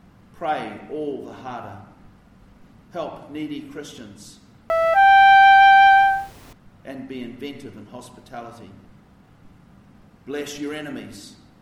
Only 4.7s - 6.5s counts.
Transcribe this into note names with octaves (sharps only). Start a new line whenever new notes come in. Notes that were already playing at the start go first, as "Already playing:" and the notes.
Already playing: E5
G5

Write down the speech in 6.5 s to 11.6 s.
and be inventive in hospitality. Bless your enemies.